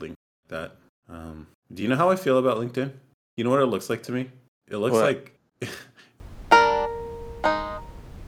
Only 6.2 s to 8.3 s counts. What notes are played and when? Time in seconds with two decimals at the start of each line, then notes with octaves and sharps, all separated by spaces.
6.51 G3 D4 A#4
7.44 G#3 D#4